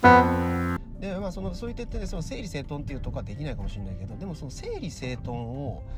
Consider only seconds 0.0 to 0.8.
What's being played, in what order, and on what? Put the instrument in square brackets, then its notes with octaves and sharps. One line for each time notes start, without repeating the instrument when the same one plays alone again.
[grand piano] F2 [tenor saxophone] B3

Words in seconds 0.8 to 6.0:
でまあそのそういった点でその整理整頓っていうとこはできないかもしれないけどでもその整理整頓を